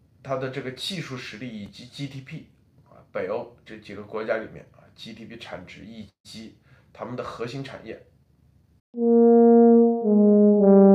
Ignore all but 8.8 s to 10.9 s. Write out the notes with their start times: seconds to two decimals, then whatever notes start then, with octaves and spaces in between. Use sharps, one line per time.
8.96 A#3
10.04 G#3
10.58 G3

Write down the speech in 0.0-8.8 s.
它的这个技术实力以及 GDP 啊，北欧这几个国家里面啊，GDP 产值以及 他们的核心产业，